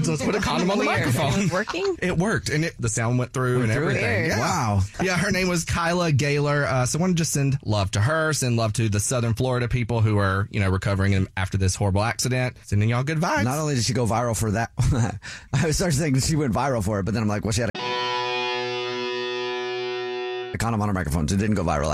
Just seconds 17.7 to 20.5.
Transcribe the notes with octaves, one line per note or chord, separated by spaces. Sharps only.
F#4 B4